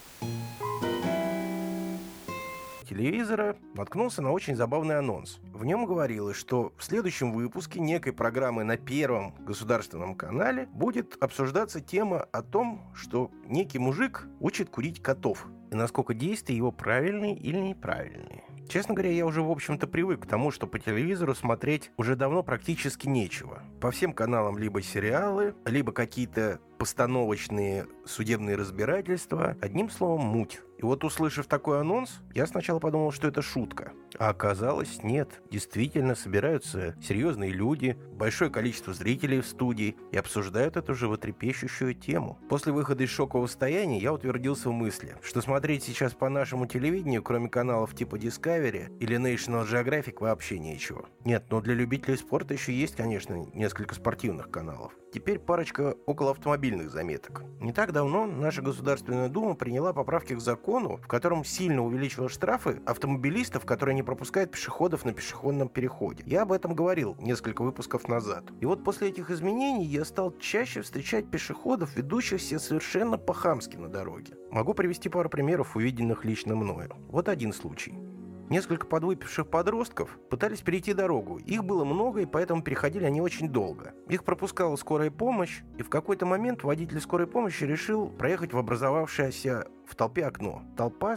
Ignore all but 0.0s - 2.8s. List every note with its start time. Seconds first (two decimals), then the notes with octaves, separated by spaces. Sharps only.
0.22 A#2 G#5
0.60 G#4 B5 C6
0.82 G3 B3 F4 A#4 B4 D#5
1.02 F#3 G3 C4 E4 G#5
2.28 C5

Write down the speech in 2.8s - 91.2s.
телевизора, наткнулся на очень забавный анонс. В нем говорилось, что в следующем выпуске некой программы на Первом государственном канале будет обсуждаться тема о том, что некий мужик учит курить котов. И насколько действия его правильные или неправильные. Честно говоря, я уже, в общем-то, привык к тому, что по телевизору смотреть уже давно практически нечего. По всем каналам либо сериалы, либо какие-то постановочные судебные разбирательства. Одним словом, муть. И вот услышав такой анонс, я сначала подумал, что это шутка. А оказалось, нет. Действительно собираются серьезные люди, большое количество зрителей в студии и обсуждают эту животрепещущую тему. После выхода из шокового состояния я утвердился в мысли, что смотреть сейчас по нашему телевидению, кроме каналов типа Discovery или National Geographic, вообще нечего. Нет, но для любителей спорта еще есть, конечно, несколько спортивных каналов. Теперь парочка около автомобильных заметок. Не так давно наша Государственная Дума приняла поправки к закону, в котором сильно увеличила штрафы автомобилистов, которые не пропускают пешеходов на пешеходном переходе. Я об этом говорил несколько выпусков назад. И вот после этих изменений я стал чаще встречать пешеходов, ведущих себя совершенно по-хамски на дороге. Могу привести пару примеров, увиденных лично мною. Вот один случай. Несколько подвыпивших подростков пытались перейти дорогу. Их было много, и поэтому переходили они очень долго. Их пропускала скорая помощь, и в какой-то момент водитель скорой помощи решил проехать в образовавшееся в толпе окно. Толпа